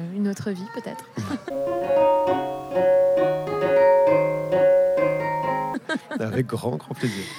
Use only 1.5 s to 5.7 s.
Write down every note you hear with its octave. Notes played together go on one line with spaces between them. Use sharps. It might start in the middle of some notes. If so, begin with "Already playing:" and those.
Already playing: C#3
F4
F#3 C#4
D#4
C#3 F#4
F#3 C#4
D#3 F#4
G#4
F#3 C#4
A#4
D#3 C5
F#3 C#4
D#3 C5
A#4
G#3 C4 A#4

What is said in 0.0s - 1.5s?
une, autre vie peut-être.